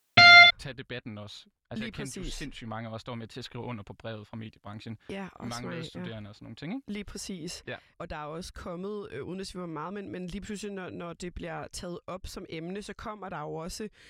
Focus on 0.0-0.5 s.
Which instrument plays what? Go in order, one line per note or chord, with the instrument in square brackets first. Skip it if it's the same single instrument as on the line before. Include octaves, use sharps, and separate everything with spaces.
[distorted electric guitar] F5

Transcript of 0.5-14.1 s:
tage debatten også? Altså, Lige jeg kendte jo sindssygt mange af os, der var med til at skrive under på brevet fra mediebranchen. Ja, også mange studerende ja. og sådan nogle ting, ikke? Lige præcis. Ja. Og der er også kommet, øh, uden at sige meget, men, men lige pludselig, når, når det bliver taget op som emne, så kommer der jo også